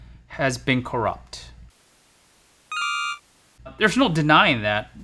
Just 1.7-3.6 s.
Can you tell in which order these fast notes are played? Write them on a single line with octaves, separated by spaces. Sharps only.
D#6 F6 D6